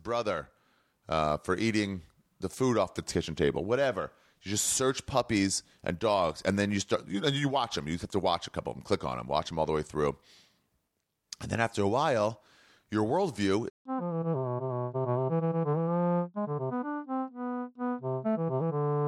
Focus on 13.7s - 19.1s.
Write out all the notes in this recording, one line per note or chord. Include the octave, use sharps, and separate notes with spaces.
C4
F3
E3
E3
C3
B2
C3
B2
C3
B2
C3
E3
E3
E3
D3
E3
F3
G#3
D3
C3
B3
D4
C4
B3
B3
C3
A3
E3
C3
E3
D3